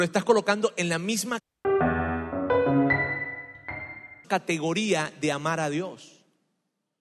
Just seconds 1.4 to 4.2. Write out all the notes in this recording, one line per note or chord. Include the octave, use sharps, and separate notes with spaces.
G4
E2
F#2
B4
C#3
B6
C7